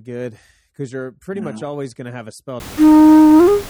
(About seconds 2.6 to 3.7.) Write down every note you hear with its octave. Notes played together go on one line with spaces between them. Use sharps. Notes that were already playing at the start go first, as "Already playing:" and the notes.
D#4
F4
G#4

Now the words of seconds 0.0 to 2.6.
good because you're pretty much always going to have a spell